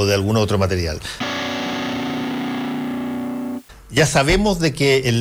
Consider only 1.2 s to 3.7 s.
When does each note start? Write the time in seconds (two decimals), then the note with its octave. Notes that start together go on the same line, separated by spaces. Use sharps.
1.21 B3 C#4 D4 F#4 C#5 D5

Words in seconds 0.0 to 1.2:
de algún otro material.